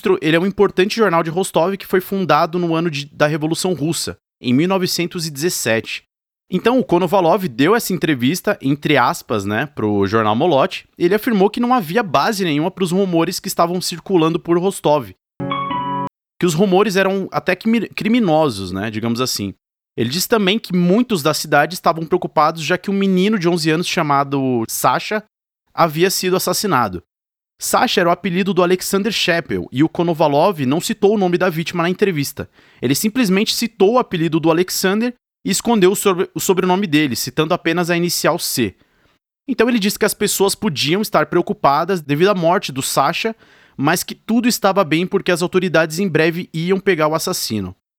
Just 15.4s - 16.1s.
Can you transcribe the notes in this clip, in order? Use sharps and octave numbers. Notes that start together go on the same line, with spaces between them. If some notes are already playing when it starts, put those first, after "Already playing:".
Already playing: C#3 F#3 C#4
C#6
C#3 F#3 C#4 B5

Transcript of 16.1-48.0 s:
que os rumores eram até criminosos, né, digamos assim. Ele disse também que muitos da cidade estavam preocupados já que um menino de 11 anos chamado Sasha havia sido assassinado. Sasha era o apelido do Alexander Chappell e o Konovalov não citou o nome da vítima na entrevista. Ele simplesmente citou o apelido do Alexander e escondeu o sobrenome dele, citando apenas a inicial C. Então ele disse que as pessoas podiam estar preocupadas devido à morte do Sasha, mas que tudo estava bem porque as autoridades em breve iam pegar o assassino.